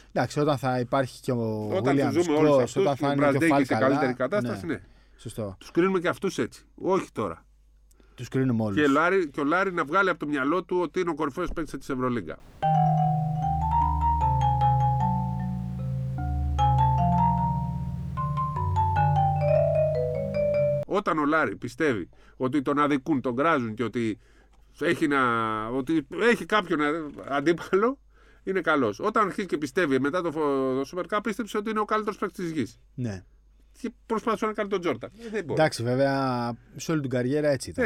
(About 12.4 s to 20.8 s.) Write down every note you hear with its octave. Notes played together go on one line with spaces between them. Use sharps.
D#3 G5
F#5
F5
C3 F#5
F#5
D2 G5
A5
A#5
D2 B5
A#5
C3 A5
G#5
C3 G#5
G#5
F#3 A5
F#3
C3
D2
C3 G#5
A5
F3 F5
A5
A#5
D3 A#5
F#2
D3 C6
C6
F#2 B5
A5
D3 G#5
G5
D3
D5
D#5
E5
D3 D#5
B4
G3 C#5
D5
C#3 D5